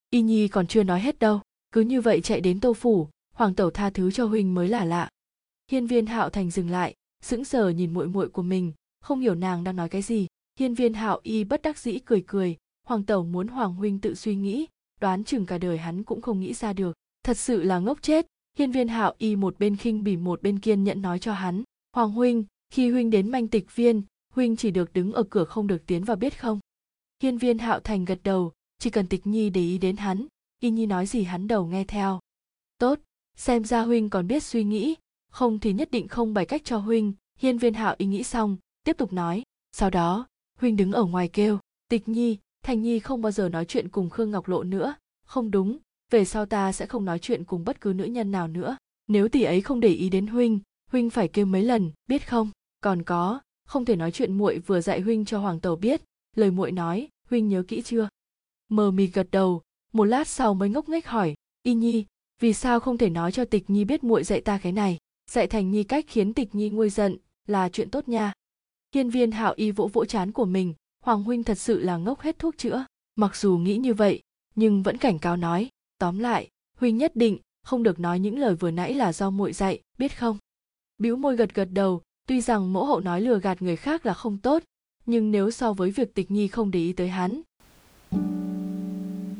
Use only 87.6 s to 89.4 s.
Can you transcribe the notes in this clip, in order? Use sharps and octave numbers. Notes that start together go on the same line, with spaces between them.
F#3 G#3 D4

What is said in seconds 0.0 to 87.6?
Y nhi còn chưa nói hết đâu cứ như vậy chạy đến tô phủ, hoàng tẩu tha thứ cho huynh mới là lạ. Hiên viên hạo thành dừng lại, sững sờ nhìn muội muội của mình, không hiểu nàng đang nói cái gì. Hiên viên hạo y bất đắc dĩ cười cười, hoàng tẩu muốn hoàng huynh tự suy nghĩ, đoán chừng cả đời hắn cũng không nghĩ ra được. Thật sự là ngốc chết. Hiên viên hạo y một bên khinh bỉ một bên kiên nhẫn nói cho hắn, hoàng huynh, khi huynh đến manh tịch viên, huynh chỉ được đứng ở cửa không được tiến vào biết không? Hiên viên hạo thành gật đầu, chỉ cần tịch nhi để ý đến hắn y nhi nói gì hắn đầu nghe theo. Tốt, xem ra huynh còn biết suy nghĩ. Không thì nhất định không bày cách cho huynh. Hiên viên hạo ý nghĩ xong, tiếp tục nói. Sau đó, huynh đứng ở ngoài kêu. Tịch nhi, thành nhi không bao giờ nói chuyện cùng khương ngọc lộ nữa. Không đúng, về sau ta sẽ không nói chuyện cùng bất cứ nữ nhân nào nữa. Nếu tỷ ấy không để ý đến huynh huynh phải kêu mấy lần, biết không? Còn có, không thể nói chuyện muội vừa dạy huynh cho hoàng tẩu biết. Lời muội nói, huynh nhớ kỹ chưa? Mờ mịt gật đầu một lát sau mới ngốc nghếch hỏi, y nhi, vì sao không thể nói cho tịch nhi biết muội dạy ta cái này? Dạy thành nhi cách khiến tịch nhi nguôi giận là chuyện tốt nha. Hiên viên hạo y vỗ vỗ chán của mình, hoàng huynh thật sự là ngốc hết thuốc chữa. Mặc dù nghĩ như vậy, nhưng vẫn cảnh cáo nói, tóm lại, huynh nhất định không được nói những lời vừa nãy là do muội dạy, biết không? Bĩu môi gật gật đầu, tuy rằng mẫu hậu nói lừa gạt người khác là không tốt, nhưng nếu so với việc tịch nhi không để ý tới hắn